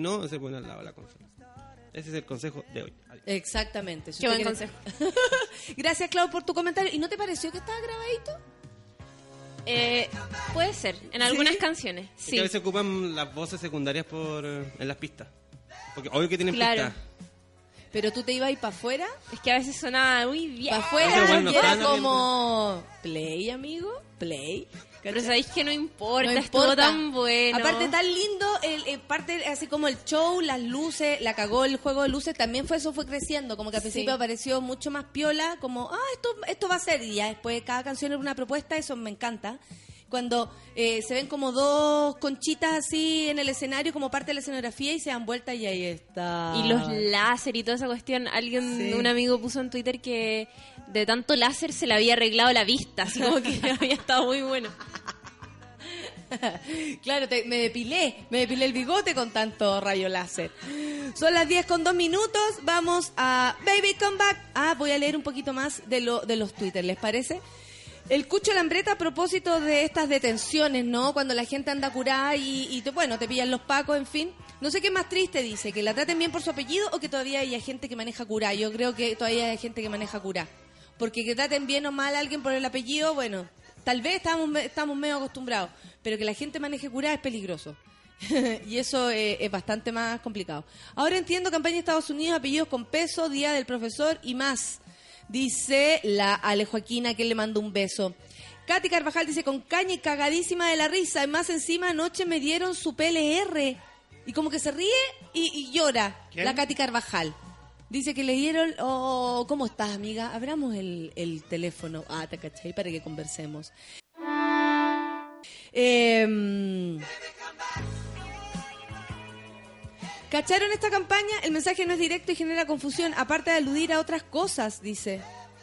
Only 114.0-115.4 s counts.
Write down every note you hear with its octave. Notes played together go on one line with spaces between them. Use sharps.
D4 E4